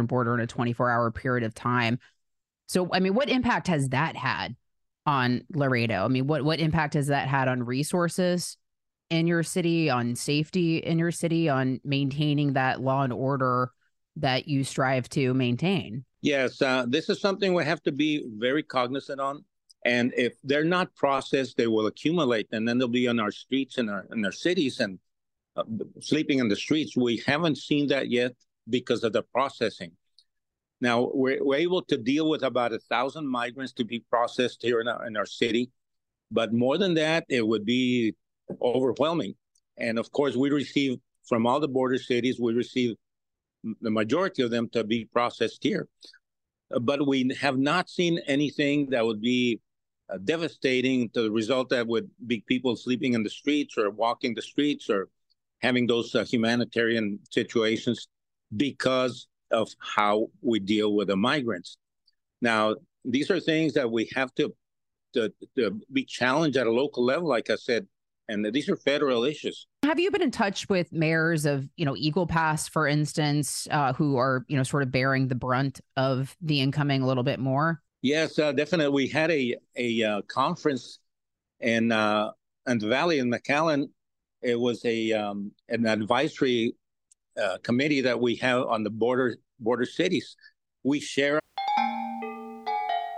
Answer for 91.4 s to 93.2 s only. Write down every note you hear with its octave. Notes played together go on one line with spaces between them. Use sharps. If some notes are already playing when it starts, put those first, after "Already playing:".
G5
G#5
A#3 G5 A5
A4
A4 F#5 G#5
F5 G5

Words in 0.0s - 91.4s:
border in a 24 hour period of time. So, I mean, what impact has that had on Laredo? I mean, what what impact has that had on resources in your city, on safety in your city, on maintaining that law and order that you strive to maintain? Yes, uh, this is something we have to be very cognizant on. And if they're not processed, they will accumulate, and then they'll be on our streets and our in our cities and uh, sleeping in the streets. We haven't seen that yet because of the processing. Now we're, we're able to deal with about a thousand migrants to be processed here in our, in our city, but more than that, it would be overwhelming. And of course, we receive from all the border cities, we receive the majority of them to be processed here. But we have not seen anything that would be uh, devastating to the result that would be people sleeping in the streets or walking the streets or having those uh, humanitarian situations because of how we deal with the migrants. Now, these are things that we have to, to, to be challenged at a local level, like I said, and these are federal issues. Have you been in touch with mayors of, you know, Eagle Pass, for instance, uh, who are, you know, sort of bearing the brunt of the incoming a little bit more? Yes, uh, definitely. We had a a uh, conference in uh, in the Valley in McAllen. It was a um, an advisory uh, committee that we have on the border border cities. We share